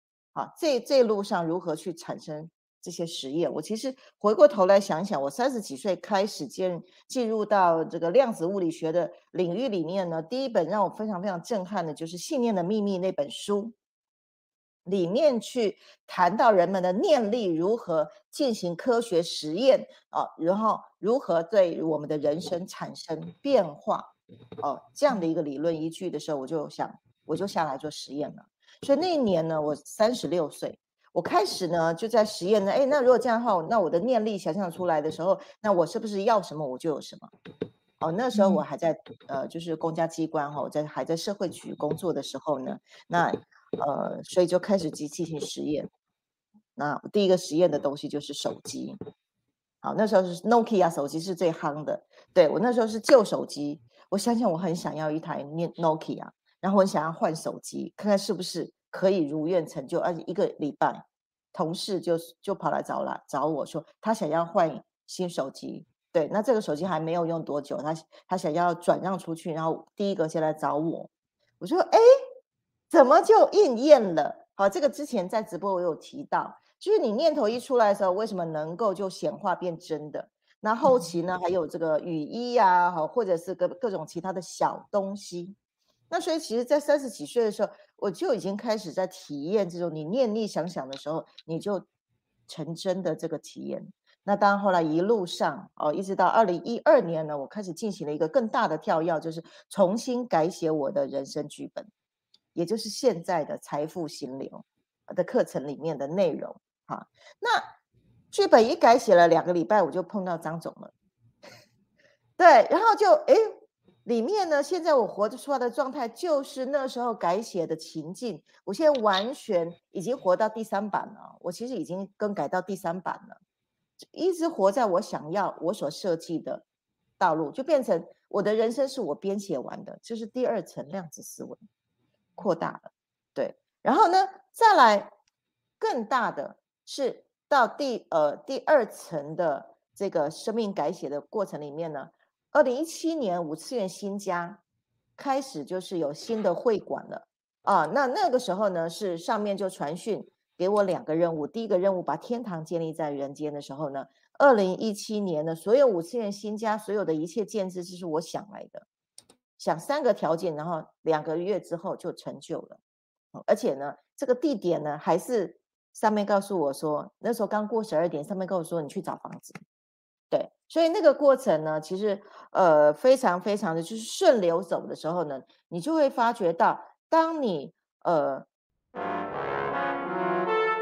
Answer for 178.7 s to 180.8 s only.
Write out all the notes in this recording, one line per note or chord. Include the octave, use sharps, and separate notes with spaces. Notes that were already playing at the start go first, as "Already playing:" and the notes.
G2 F3 F#3 A3 B3 F4
G#1 C#2
F3 B3 C#4
E3 F#3 F4
A4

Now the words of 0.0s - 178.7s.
好，这这路上如何去产生。这些实验，我其实回过头来想想，我三十几岁开始进进入到这个量子物理学的领域里面呢，第一本让我非常非常震撼的就是《信念的秘密》那本书，里面去谈到人们的念力如何进行科学实验啊，然后如何对我们的人生产生变化哦，这样的一个理论依据的时候，我就想我就下来做实验了。所以那一年呢，我三十六岁。我开始呢就在实验呢，哎，那如果这样的话，那我的念力想象出来的时候，那我是不是要什么我就有什么？哦，那时候我还在呃，就是公家机关哈，在还在社会局工作的时候呢，那呃，所以就开始进进行实验。那第一个实验的东西就是手机。好，那时候是 Nokia 手机是最夯的。对我那时候是旧手机，我想想我很想要一台 Nokia，然后我想要换手机，看看是不是。可以如愿成就，而且一个礼拜，同事就就跑来找来找我说，他想要换新手机。对，那这个手机还没有用多久，他他想要转让出去，然后第一个先来找我。我说，哎，怎么就应验了？好，这个之前在直播我有提到，就是你念头一出来的时候，为什么能够就显化变真的？那后期呢，还有这个雨衣呀，好，或者是各各种其他的小东西。那所以，其实，在三十几岁的时候，我就已经开始在体验这种你念力想想的时候，你就成真的这个体验。那当然，后来一路上哦，一直到二零一二年呢，我开始进行了一个更大的跳跃，就是重新改写我的人生剧本，也就是现在的财富心流的课程里面的内容。哈，那剧本一改写了两个礼拜，我就碰到张总了。对，然后就哎。里面呢，现在我活着出来的状态就是那时候改写的情境。我现在完全已经活到第三版了，我其实已经更改到第三版了，一直活在我想要、我所设计的道路，就变成我的人生是我编写完的，就是第二层量子思维扩大了。对，然后呢，再来更大的是到第呃第二层的这个生命改写的过程里面呢。二零一七年五次元新家开始就是有新的会馆了啊，那那个时候呢是上面就传讯给我两个任务，第一个任务把天堂建立在人间的时候呢，二零一七年呢所有五次元新家所有的一切建制就是我想来的，想三个条件，然后两个月之后就成就了，而且呢这个地点呢还是上面告诉我说那时候刚过十二点，上面跟我说你去找房子。所以那个过程呢，其实呃非常非常的就是顺流走的时候呢，你就会发觉到，当你呃